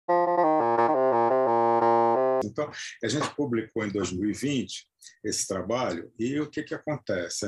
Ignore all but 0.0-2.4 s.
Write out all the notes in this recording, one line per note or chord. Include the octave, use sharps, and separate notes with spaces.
F3
F3
F3
D#3
A#2
A#2
D#3
C3
A#2
C3
A#2
A#2
C3